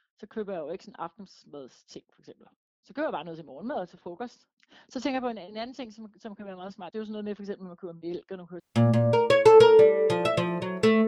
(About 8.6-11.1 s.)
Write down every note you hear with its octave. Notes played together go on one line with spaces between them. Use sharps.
A#2
A#2
A#4
C#5
A4
A#4
G3
F3
E5
F3
F#3
A3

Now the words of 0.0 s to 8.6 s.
så køber jeg jo ikke sådan aftensmadsting, for eksempel. Så køber jeg bare noget til morgenmad og til frokost. Så tænker jeg på en, en anden ting, som, som kan være meget smart. Det er jo sådan noget med, for eksempel, når man køber mælk og nogle køber